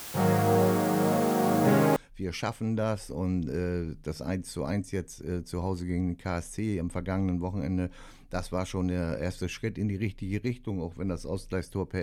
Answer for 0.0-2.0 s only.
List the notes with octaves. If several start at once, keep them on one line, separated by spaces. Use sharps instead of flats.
G#2 D#3 F#3 A#3
C3 D#3 G#3 C#4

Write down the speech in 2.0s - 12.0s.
Wir schaffen das und äh, das 1 zu 1 jetzt äh, zu Hause gegen den KSC am vergangenen Wochenende, das war schon der erste Schritt in die richtige Richtung, auch wenn das Ausgleichstor per